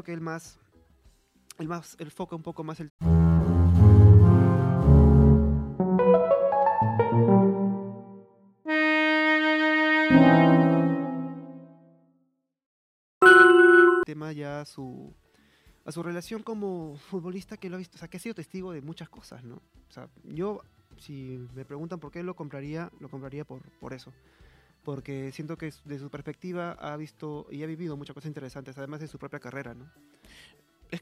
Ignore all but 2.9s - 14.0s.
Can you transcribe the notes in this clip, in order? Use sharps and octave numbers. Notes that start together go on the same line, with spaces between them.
E2
F2
F2 G#2
C3 F3
D2 C#3
F#3
B4
E5
C#5
G#5
A5
A2
A#4
A#2
G3
D#4
E3 C4 C#4
F4 F#4 E6 F#6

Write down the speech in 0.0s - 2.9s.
que él más... Él más... Él foca un poco más el